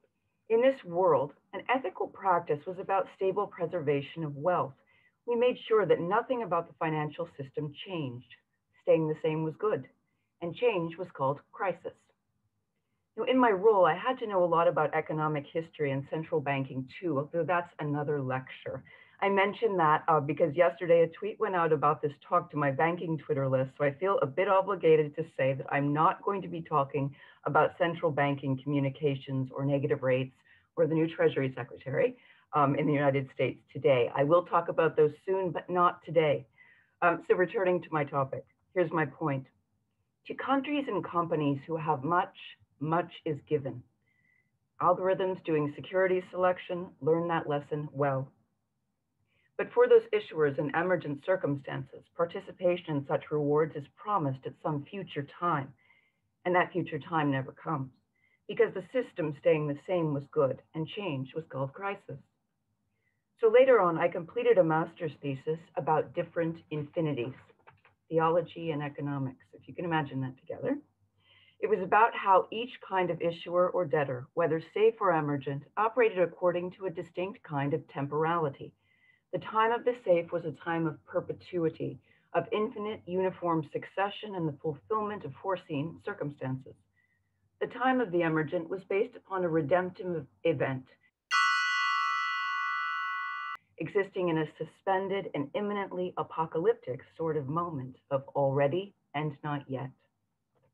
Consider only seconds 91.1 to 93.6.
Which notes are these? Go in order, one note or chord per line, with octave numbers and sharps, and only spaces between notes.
C#6 D6 E6 F#6 B6 F7